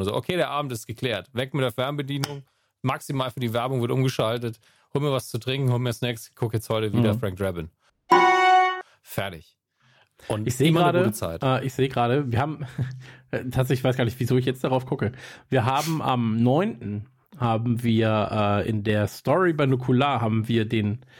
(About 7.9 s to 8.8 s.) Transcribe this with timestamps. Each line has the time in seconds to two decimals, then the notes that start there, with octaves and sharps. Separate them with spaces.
8.12 F4 F#4 F#5 G5 B5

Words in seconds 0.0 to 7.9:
So, okay, der Abend ist geklärt. Weg mit der Fernbedienung. Maximal für die Werbung wird umgeschaltet. Hol mir was zu trinken, hol mir Snacks. Guck jetzt heute wieder mhm. Frank Drabin.